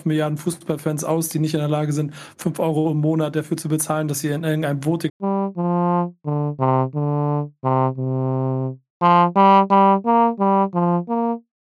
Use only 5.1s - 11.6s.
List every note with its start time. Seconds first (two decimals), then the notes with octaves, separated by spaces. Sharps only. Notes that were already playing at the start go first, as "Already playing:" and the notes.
5.22 G3
5.57 F3
6.25 D3
6.60 C3
6.95 D3
7.64 C3
7.98 C3
9.02 F3
9.36 G3
9.70 G3
10.06 A#3
10.39 G3
10.74 F3
11.09 A#3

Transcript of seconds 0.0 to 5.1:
Milliarden Fußballfans aus, die nicht in der Lage sind, 5 Euro im Monat dafür zu bezahlen, dass sie in irgendeinem Voting.